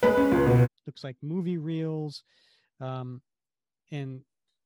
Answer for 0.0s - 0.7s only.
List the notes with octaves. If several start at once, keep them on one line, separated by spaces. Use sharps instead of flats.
G#3 B4 B5
C#4
C#2
B2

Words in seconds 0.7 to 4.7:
looks like movie reels. Um, and